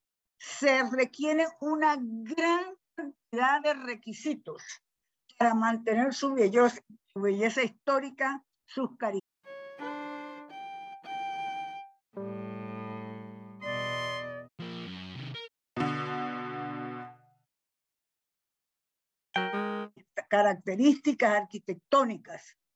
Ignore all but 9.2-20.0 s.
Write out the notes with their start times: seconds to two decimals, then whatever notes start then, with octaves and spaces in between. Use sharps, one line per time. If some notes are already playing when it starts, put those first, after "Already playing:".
9.44 C#5
9.78 D4 C5
10.50 G5
11.05 G5
12.17 A2 G3
13.63 E2 B2 D5 D#5 C6
14.59 F3 A#3
14.86 F#2
15.15 C3 D#3
15.34 A#4
15.77 B2 D3
19.36 F#3 A#4 G5
19.53 G#3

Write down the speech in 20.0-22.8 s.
características arquitectónicas.